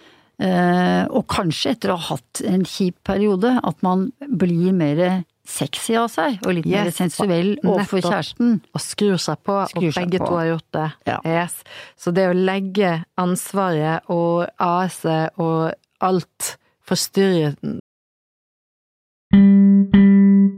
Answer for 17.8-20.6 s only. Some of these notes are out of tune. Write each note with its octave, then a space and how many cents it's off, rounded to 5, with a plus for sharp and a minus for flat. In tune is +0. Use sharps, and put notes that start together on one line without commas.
G3 +15
G3 +15